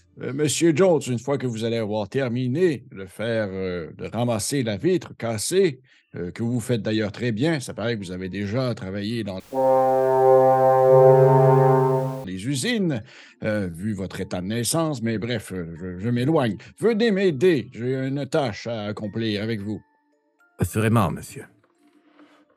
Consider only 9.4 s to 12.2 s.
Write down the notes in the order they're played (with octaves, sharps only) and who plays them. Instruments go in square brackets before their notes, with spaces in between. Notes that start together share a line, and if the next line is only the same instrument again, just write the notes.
[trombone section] C3
[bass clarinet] C#3